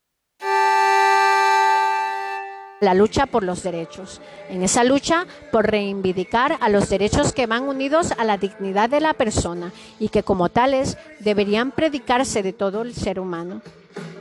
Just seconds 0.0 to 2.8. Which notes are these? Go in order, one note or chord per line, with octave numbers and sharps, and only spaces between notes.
G4 A5